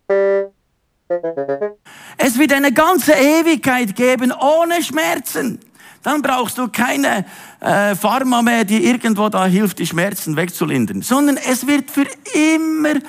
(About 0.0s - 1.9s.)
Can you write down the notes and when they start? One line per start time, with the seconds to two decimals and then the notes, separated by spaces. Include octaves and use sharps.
0.09 G3
1.10 F3
1.23 E3
1.36 C#3
1.48 C#3
1.61 G#3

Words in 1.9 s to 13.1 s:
Es wird eine ganze Ewigkeit geben ohne Schmerzen. Dann brauchst du keine äh, Pharma mehr, die irgendwo da hilft, die Schmerzen wegzulindern, sondern es wird für immer,